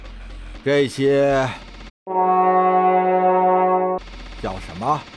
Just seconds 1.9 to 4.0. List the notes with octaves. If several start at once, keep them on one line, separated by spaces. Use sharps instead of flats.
G#2 F#3